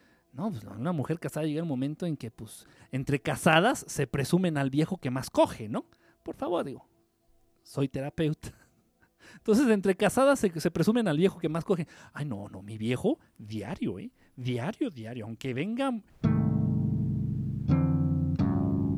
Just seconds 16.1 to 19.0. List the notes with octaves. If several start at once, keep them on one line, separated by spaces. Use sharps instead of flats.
C2 G#2 D#3 A3
F2 D3 E3 C4
G#1 C#2 F#2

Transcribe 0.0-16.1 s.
no, pues una mujer casada llega el momento en que, pues, entre casadas se presumen al viejo que más coge, ¿no? Por favor, digo, soy terapeuta. Entonces, entre casadas se, presumen al viejo que más coge. Ay, no, no, mi viejo, diario, ¿eh? Diario, diario. Aunque venga